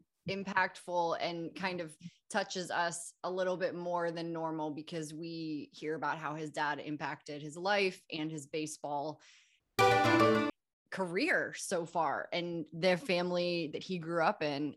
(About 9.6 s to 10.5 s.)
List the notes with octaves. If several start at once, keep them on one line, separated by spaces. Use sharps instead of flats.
G4 B4
D4
D4 E4 F4
A3 D5
D4